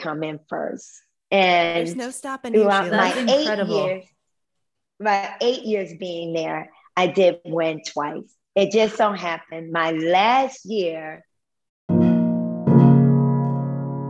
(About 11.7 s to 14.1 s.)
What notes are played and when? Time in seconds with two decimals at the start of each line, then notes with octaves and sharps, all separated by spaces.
11.89 A#2 F3 A#3 D#4
12.67 C#3 F3 A#3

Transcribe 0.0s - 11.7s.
come in first. And there's no stopping throughout my eight years, my eight years being there, I did win twice. It just so happened my last year